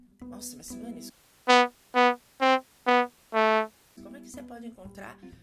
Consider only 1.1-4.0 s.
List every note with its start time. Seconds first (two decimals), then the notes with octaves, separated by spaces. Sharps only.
1.48 B3
1.95 B3
2.41 C4
2.87 B3
3.34 A3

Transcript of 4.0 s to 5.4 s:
como é que você pode encontrar